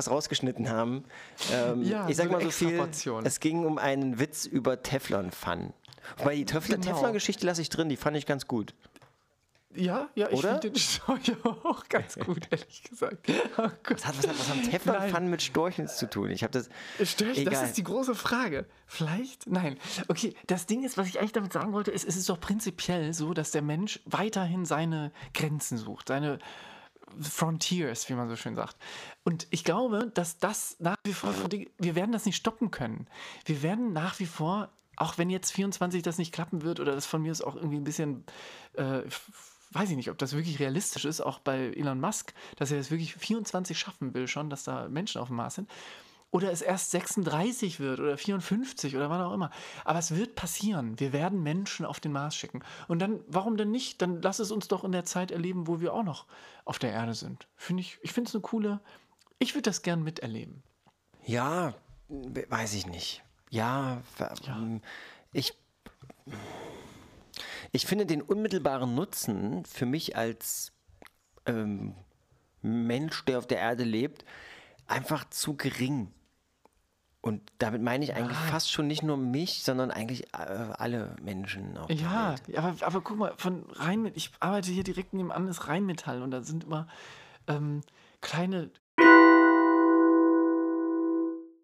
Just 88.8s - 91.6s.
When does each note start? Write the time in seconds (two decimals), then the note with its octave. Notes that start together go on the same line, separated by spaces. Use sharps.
88.98 E4 F4 G4 B4 F#6 A#6